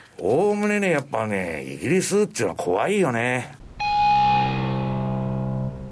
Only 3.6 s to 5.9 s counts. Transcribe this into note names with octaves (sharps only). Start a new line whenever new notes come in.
C2 G#5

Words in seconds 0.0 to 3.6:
おおむねね、やっぱね、イギリスっていうのは怖いよね。